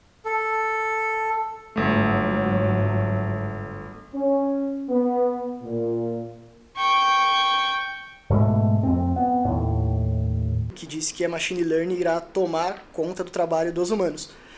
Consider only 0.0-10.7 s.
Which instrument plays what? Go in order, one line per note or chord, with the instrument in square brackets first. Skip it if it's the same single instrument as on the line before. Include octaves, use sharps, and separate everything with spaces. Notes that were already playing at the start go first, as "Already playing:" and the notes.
[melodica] A4
[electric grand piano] G1 A3 [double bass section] G#2 F#3
[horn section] C#4
B3
A#2
[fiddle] G5 C#6
[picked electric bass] G#2 B2 G#3 A3
F2 C4
B3
D#2 A2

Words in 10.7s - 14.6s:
que diz que a machine learning irá tomar conta do trabalho dos humanos.